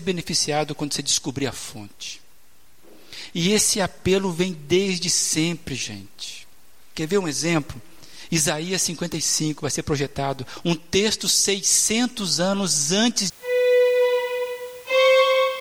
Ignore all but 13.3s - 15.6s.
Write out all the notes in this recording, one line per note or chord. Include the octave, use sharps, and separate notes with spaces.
B4
C5 C#6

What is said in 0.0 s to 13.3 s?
beneficiado quando você descobrir a fonte. E esse apelo vem desde sempre, gente. Quer ver um exemplo? Isaías 55 vai ser projetado, um texto 600 anos antes